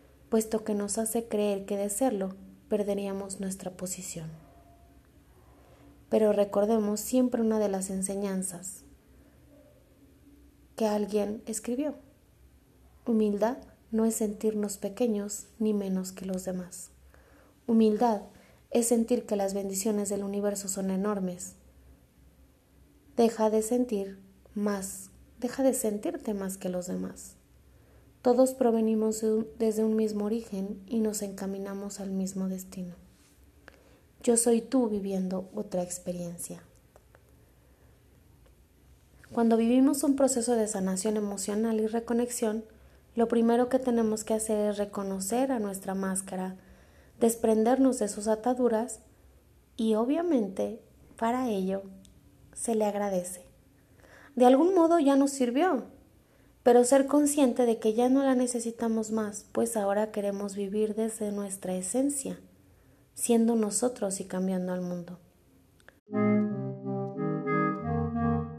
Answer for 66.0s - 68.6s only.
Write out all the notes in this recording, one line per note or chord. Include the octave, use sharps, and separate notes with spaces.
A#2 G#3 C4 F4 G#4
C3 G3 C4 G4
C3 G3 C4 G4
D#3 G3 C4 D#4 G#4
D#3 G3 C4 D#4 G#4
F2 D#3 A#3
F2 D#3 A#3